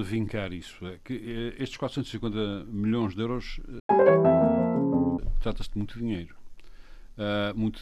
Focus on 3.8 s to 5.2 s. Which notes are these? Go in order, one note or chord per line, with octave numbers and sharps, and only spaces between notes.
G3 G#5
C5
E3 C#5
F2 E5
A#3
F3
C#3
F2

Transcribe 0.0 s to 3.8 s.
vincar isso. É que estes 450 milhões de euros